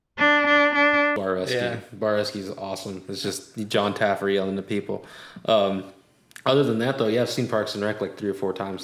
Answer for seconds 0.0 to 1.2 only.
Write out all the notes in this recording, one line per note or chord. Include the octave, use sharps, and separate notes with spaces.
D4
D4
D4